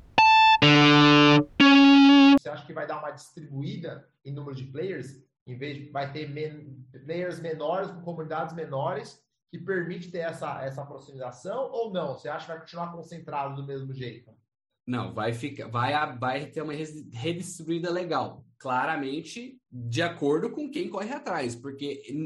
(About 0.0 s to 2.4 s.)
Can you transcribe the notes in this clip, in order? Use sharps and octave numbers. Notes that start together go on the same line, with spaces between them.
A5
D3
C#4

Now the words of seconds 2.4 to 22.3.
Você acha que vai dar uma distribuída em número de players? Em vez vai ter men menores com comunidades menores que permite ter essa, essa aproximação ou não? Você acha que vai continuar concentrado do mesmo jeito? Não, vai ficar, vai, vai ter uma redistribuída legal, claramente de acordo com quem corre atrás, porque